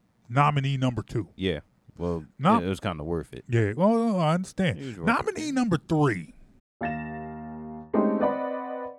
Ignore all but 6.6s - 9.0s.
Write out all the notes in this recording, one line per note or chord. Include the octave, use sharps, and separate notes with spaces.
D#2 F5 A6 A#6 E7
G#3 A3 C4 C#4 D#4 G4
C4 B4 D5 D#5 F#5 B5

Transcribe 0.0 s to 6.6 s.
nominee number two. Yeah. Well, No. it was kind of worth it. Yeah, well, I understand. Nominee number three,